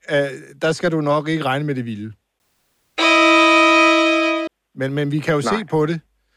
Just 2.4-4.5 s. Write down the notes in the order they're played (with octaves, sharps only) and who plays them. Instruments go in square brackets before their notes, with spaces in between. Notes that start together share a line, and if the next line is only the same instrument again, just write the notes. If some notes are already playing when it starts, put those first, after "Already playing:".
[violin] E4 D#5